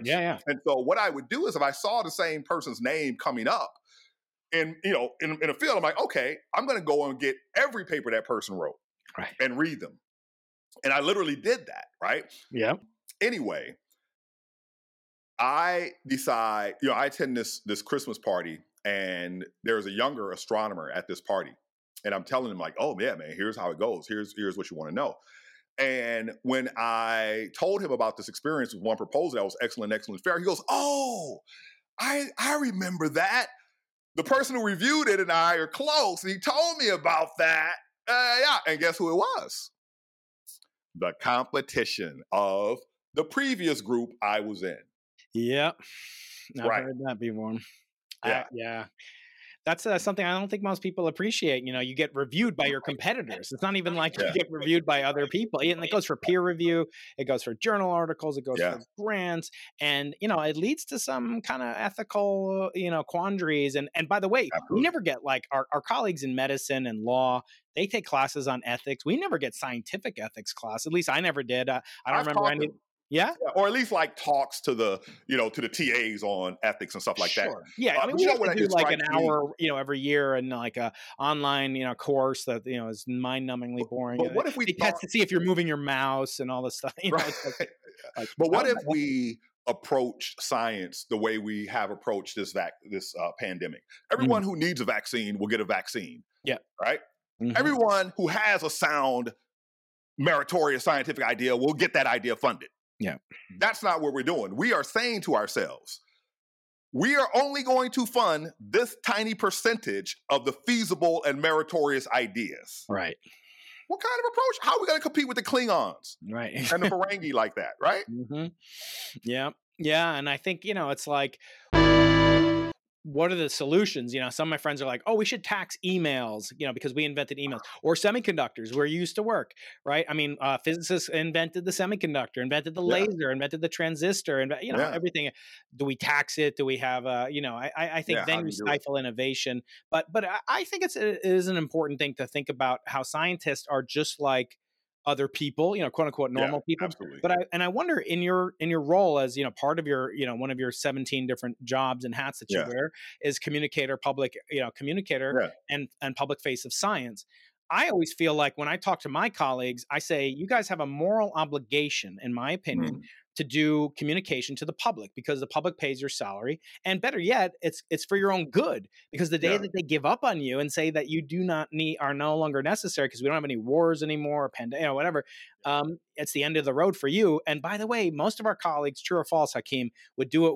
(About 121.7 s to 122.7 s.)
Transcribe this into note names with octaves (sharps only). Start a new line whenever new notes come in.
G#1 E4 D5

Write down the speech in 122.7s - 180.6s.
what are the solutions? You know, some of my friends are like, oh, we should tax emails, you know, because we invented emails or semiconductors where you used to work, right? I mean, uh, physicists invented the semiconductor, invented the Yeah. laser, invented the transistor, and, you know, Yeah. everything. Do we tax it? Do we have, uh, you know, I, I think Yeah, then you do it? stifle innovation. But, but I- I think it's, it is an important thing to think about how scientists are just like other people, you know, quote unquote normal Yeah, people Absolutely. but I and I wonder in your in your role as you know part of your you know one of your 17 different jobs and hats that you Yeah. wear is communicator public you know communicator Yeah. and and public face of science I always feel like when I talk to my colleagues I say you guys have a moral obligation in my opinion Mm. To do communication to the public because the public pays your salary and better yet it's it's for your own good because the day Yeah. that they give up on you and say that you do not need are no longer necessary because we don't have any wars anymore or pandemic you know, whatever um, it's the end of the road for you. And by the way, most of our colleagues, true or false, Hakeem, would do what